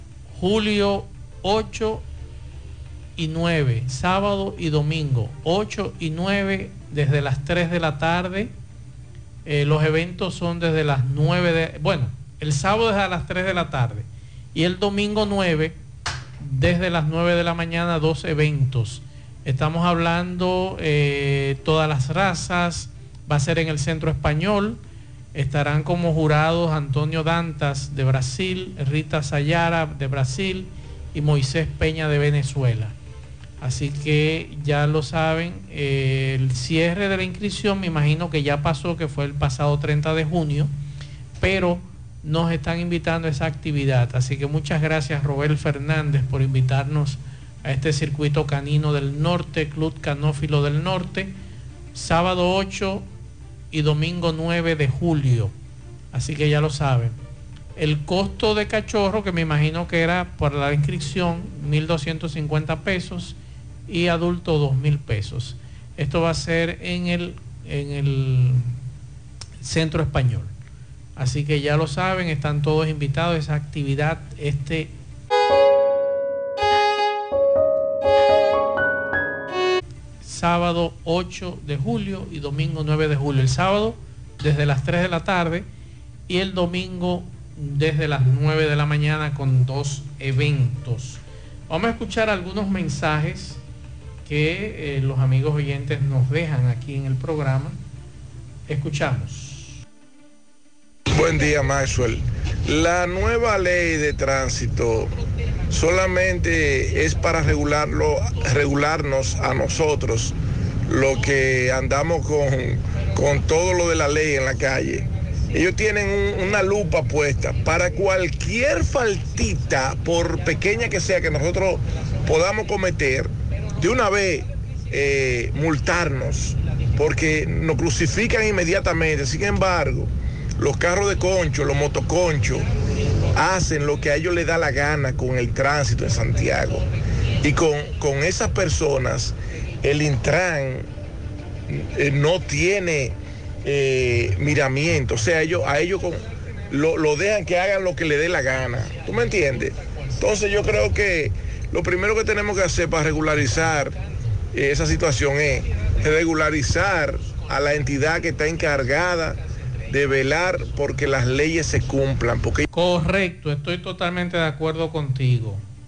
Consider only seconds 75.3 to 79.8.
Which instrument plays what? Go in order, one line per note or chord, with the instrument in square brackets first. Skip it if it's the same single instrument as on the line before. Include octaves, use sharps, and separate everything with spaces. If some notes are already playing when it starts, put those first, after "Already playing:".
Already playing: [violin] G#4 [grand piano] B4
[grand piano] C#5
[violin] G#4
[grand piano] C#5
D#5
[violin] G#4 [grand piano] C#5
[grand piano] D#5
C#6
F#6
G#6
[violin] F#4